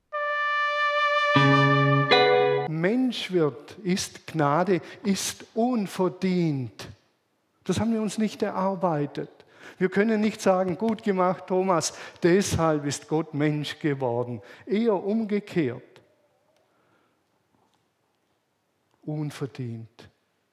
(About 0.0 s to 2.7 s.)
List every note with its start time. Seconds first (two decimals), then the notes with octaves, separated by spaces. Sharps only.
0.15 D5
1.36 C#3
2.11 G#4 B4 F#5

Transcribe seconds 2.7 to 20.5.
Mensch wird, ist Gnade, ist unverdient. Das haben wir uns nicht erarbeitet. Wir können nicht sagen, gut gemacht, Thomas, deshalb ist Gott Mensch geworden. Eher umgekehrt. Unverdient.